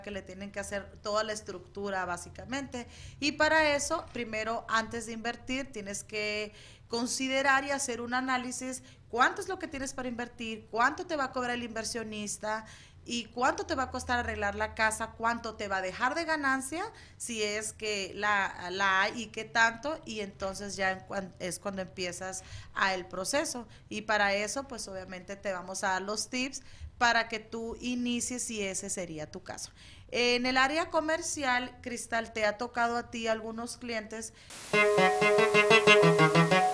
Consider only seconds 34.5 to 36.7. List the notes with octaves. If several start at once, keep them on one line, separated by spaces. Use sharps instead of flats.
G#3
F#3
G#3
A3
G#3
A3
G#3
E3
D#3
E3
F#3